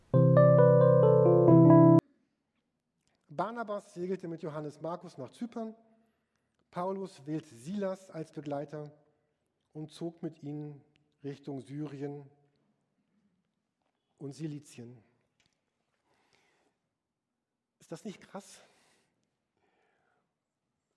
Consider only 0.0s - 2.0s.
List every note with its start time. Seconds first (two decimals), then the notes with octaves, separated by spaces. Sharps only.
0.14 C3 E3 C5
0.37 D5
0.59 B4
0.81 C5
1.03 A4
1.26 F4
1.48 C3 E3 E4
1.65 D4
1.70 E4